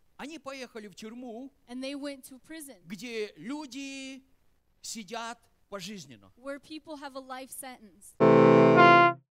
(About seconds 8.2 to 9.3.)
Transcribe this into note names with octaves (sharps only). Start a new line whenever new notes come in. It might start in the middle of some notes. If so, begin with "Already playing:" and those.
Already playing: C3 E3 A3
F4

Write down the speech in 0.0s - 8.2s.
они поехали в тюрьму, and they went to prison где люди сидят пожизненно. where people have a life sentence.